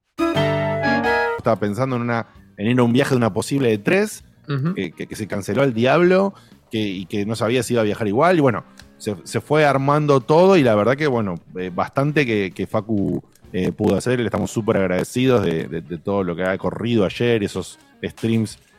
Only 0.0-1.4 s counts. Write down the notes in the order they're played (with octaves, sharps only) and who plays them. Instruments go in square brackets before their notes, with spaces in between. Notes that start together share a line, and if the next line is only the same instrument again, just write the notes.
[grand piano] D4 [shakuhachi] E4 [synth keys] D#6
[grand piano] G2 D3 G7 [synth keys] G3 A4 A#5 [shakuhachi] E5
[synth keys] A#3 C#4 D4 [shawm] G#5
[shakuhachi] A#4 [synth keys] D#5 E5 [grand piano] F#5 B6 [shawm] G#5